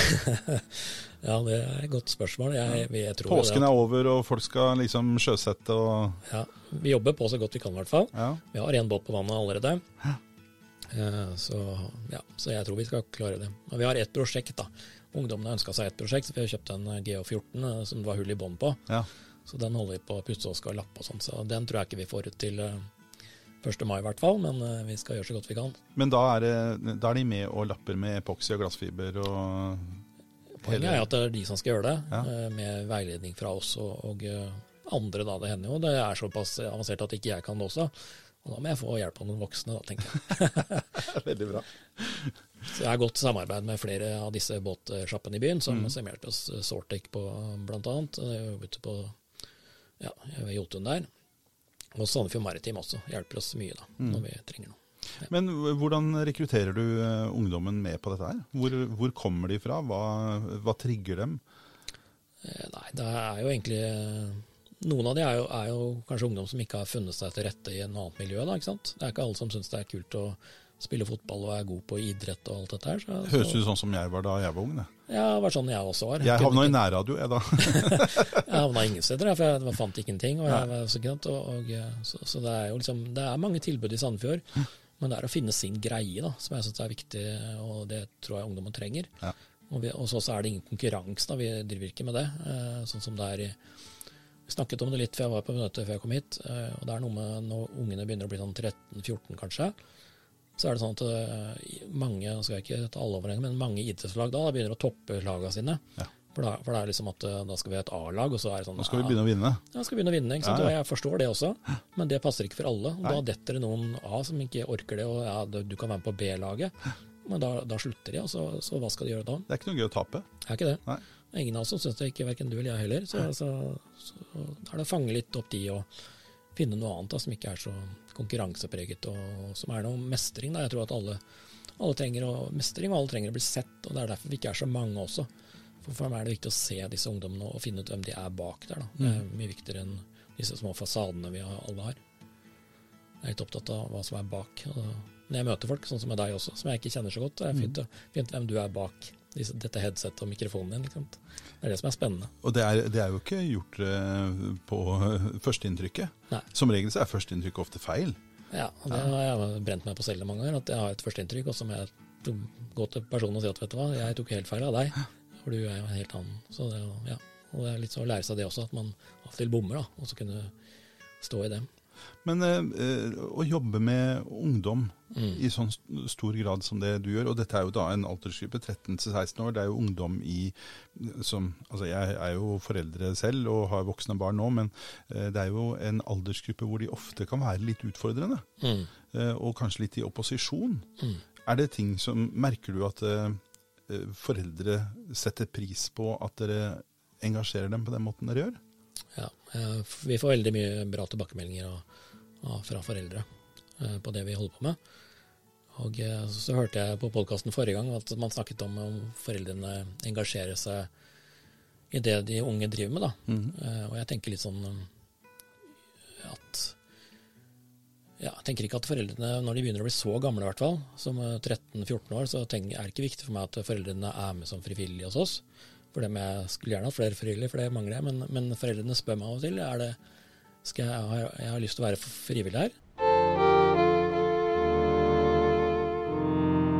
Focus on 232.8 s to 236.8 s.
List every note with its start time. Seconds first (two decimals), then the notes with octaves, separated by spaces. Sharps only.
232.99 F2 D3 F3 A4 C5
233.37 G4 A#4
233.76 F4 A4
234.14 F4 A4
234.53 D#2 D3 G3
236.06 F2 C3 D#3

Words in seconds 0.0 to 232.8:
Ja, det er et godt spørsmål. Jeg, jeg Påsken er over, og folk skal liksom sjøsette og Ja, vi jobber på så godt vi kan, i hvert fall. Ja. Vi har én båt på vannet allerede. Eh, Så, ja, så jeg tror vi skal klare det. Og vi har ett prosjekt, da. Ungdommene ønska seg ett prosjekt, så vi har kjøpt en GH14 eh, som det var hull i bånn på. ja. Så den holder vi på å pusse og skal lappe og sånn. Så den tror jeg ikke vi får ut til eh, 1. mai i hvert fall, men eh, vi skal gjøre så godt vi kan. Men da er, det, da er de med og lapper med epoksy og glassfiber og Poenget er at det er de som skal gjøre det, Ja. eh, med veiledning fra oss og, og eh, andre, da. Det hender jo det er såpass avansert at ikke jeg kan det også. Og da må jeg få hjelp av noen voksne, da, tenker jeg. Veldig bra. Så jeg har godt samarbeid med flere av disse båtsjappene i byen, som, som hjelper oss. Sortec på er Ute på ja, ved Jotun der. Og Sandefjord Maritim også hjelper oss mye da, når vi trenger noe. Men hvordan rekrutterer du eh, ungdommen med på dette her? Hvor, hvor kommer de fra? Hva, hva trigger dem? Eh, Nei, det er jo egentlig eh, Noen av de er jo, er jo kanskje ungdom som ikke har funnet seg til rette i en annet miljø. da, ikke sant? Det er ikke alle som syns det er kult å spille fotball og er god på idrett og alt dette her. Så, Høres ut sånn som jeg var da jeg var ung. Det. Ja, det var sånn jeg også var. Jeg havna i nærradio, jeg da. Jeg havna ingen steder, for jeg fant ingenting. Og jeg, var så, og, så, så det er jo liksom Det er mange tilbud i Sandefjord, men det er å finne sin greie da, som jeg syns er viktig, og det tror jeg ungdommen trenger. Ja. Og vi- og så så er det ingen konkurranse, da, vi driver ikke med det. eh, Sånn som det er i Vi snakket om det litt før jeg var på møte før jeg kom hit, eh, og det er noe med når ungene begynner å bli sånn 13-14 kanskje, så er det sånn at eh, mange, nå skal jeg ikke ta alle over men mange idrettslag da da begynner å toppe lagene sine. Ja. For, da, for det er liksom at eh, da skal vi ha et A-lag, og så er det sånn Nå skal vi begynne å vinne. ja, skal begynne å vinne, ikke sant? Ja, ja. og jeg forstår det også, men det passer ikke for alle. Og Da detter det noen av som ikke orker det, og ja, du kan være med på B-laget, men da, da slutter de, og så, så hva skal de gjøre da? Det er ikke noe gøy å tape. Er ikke det? Nei. Ingen av oss syns det, ikke verken du eller jeg heller. Så, så, så er det å fange litt opp de og finne noe annet da, som ikke er så konkurransepreget, og som er noe mestring. Da. Jeg tror at alle, alle trenger å, mestring, og alle trenger å bli sett, og det er derfor vi ikke er så mange også. For for meg er det viktig å se disse ungdommene og finne ut hvem de er bak der. Da. Det er mye viktigere enn disse små fasadene vi alle har. Jeg er litt opptatt av hva som er bak. Når jeg møter folk, sånn som med deg også, som jeg ikke kjenner så godt, det er fint å finne hvem du er bak dette headsetet og mikrofonen din. Liksom. Det er det som er spennende. Og det er, det er jo ikke gjort eh, på eh, førsteinntrykket. Som regel så er førsteinntrykket ofte feil. Ja, og det har jeg brent meg på selv mange ganger, at jeg har et førsteinntrykk, og så må jeg gå til personen og si at vet du hva, jeg tok helt feil av deg, for du er jo en helt annen. Så det, ja. Og det er litt sånn å lære seg det også, at man av og til bommer, da, og så kunne stå i det. Men eh, eh, å jobbe med ungdom Mm. i sånn stor grad som det du gjør, og dette er jo da en aldersgruppe 13-16 år, det er jo ungdom i som Altså jeg er jo foreldre selv og har voksne barn nå, men eh, det er jo en aldersgruppe hvor de ofte kan være litt utfordrende. Mm. eh, Og kanskje litt i opposisjon. Mm. Er det ting som Merker du at eh, eh, foreldre setter pris på at dere engasjerer dem på den måten dere gjør? Ja, eh, vi får veldig mye bra tilbakemeldinger fra foreldre eh, på det vi holder på med. Og eh, så hørte jeg på podkasten forrige gang at man snakket om om foreldrene engasjerer seg i det de unge driver med, da. Eh, Og jeg tenker litt sånn at ja, jeg tenker ikke at foreldrene, når de begynner å bli så gamle i hvert fall, som eh, 13-14 år, så tenker, er det ikke viktig for meg at foreldrene er med som frivillige hos oss. For dem jeg skulle gjerne hatt flere frivillige, for det mangler jeg. Men, men foreldrene spør meg av og til er det, skal jeg, har, jeg har lyst til å være frivillig her.